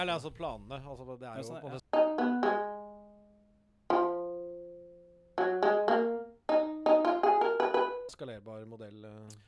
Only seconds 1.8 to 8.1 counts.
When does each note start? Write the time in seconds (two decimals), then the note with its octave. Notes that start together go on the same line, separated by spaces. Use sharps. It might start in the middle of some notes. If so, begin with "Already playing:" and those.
1.93 D#4
2.18 B3
2.43 G#3
3.90 F3
5.38 F#3
5.63 G#3
5.88 A#3
6.49 D#4
6.86 D#4
7.05 F4
7.23 G#4
7.41 A#4
7.60 B4
7.74 B4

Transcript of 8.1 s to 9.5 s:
eskalerbar modell. eh.